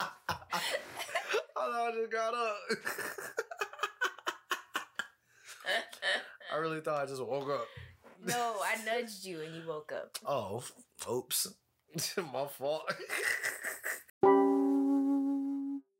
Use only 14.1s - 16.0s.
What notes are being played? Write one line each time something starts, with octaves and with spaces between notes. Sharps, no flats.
C#4 G4 B5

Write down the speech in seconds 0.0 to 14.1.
I thought I just got up. I really thought I just woke up. No, I nudged you and you woke up. Oh, oops. My fault.